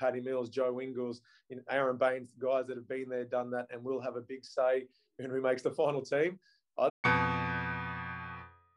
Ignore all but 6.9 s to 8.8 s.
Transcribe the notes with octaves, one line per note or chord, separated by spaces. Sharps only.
F2 B2 C#7